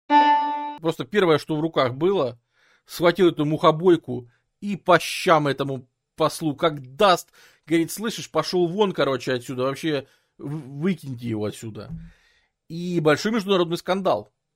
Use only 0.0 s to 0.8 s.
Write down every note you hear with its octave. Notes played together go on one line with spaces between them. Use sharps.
D4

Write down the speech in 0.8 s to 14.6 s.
Просто первое, что в руках было, схватил эту мухобойку и по щам этому послу, как даст, говорит, слышишь, пошел вон, короче, отсюда, вообще выкиньте его отсюда. И большой международный скандал.